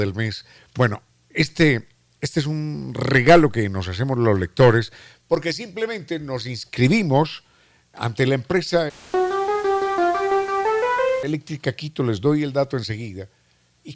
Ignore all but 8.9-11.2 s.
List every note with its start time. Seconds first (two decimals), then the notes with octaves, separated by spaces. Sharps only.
9.14 F#4
9.31 G4
9.48 G#4
9.64 G4
9.82 G4
9.98 F4
10.14 G4
10.31 G4
10.48 G4
10.65 A4
10.82 B4
10.98 C5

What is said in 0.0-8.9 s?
del mes. Bueno, este, este es un regalo que nos hacemos los lectores porque simplemente nos inscribimos ante la empresa